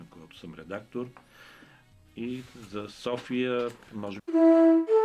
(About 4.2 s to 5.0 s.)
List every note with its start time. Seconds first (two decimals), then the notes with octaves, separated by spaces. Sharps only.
4.28 F4
4.31 E4
4.88 A4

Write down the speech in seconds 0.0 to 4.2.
на който съм редактор. И за София, може